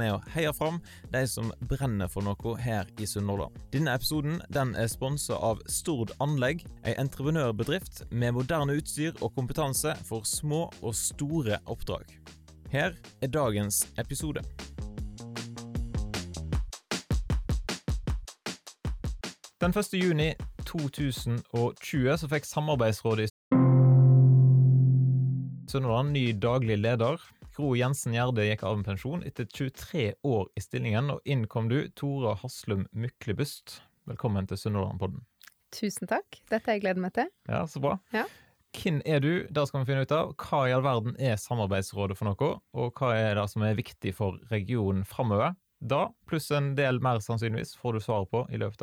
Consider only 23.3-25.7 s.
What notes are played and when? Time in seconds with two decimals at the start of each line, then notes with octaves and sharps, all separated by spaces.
23.52 C3 F3 B3 C4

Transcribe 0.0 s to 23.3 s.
med og heie fram de som brenner for noe her i Sunnhordland. Denne episoden den er sponsa av Stord Anlegg, en entreprenørbedrift med moderne utstyr og kompetanse for små og store oppdrag. Her er dagens episode. Den 1. juni 2020 så fikk Samarbeidsrådet i